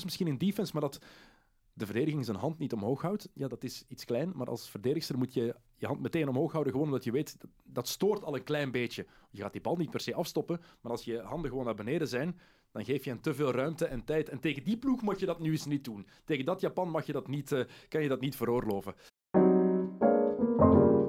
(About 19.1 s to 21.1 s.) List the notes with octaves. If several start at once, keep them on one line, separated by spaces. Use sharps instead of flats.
F#3 G3 C4 D#4
G#3 A#3 D4 B4 C#5 F5
A#3 B3
F1 F2 A2 C5 D#5 C6
C#3 F3 G3 A#3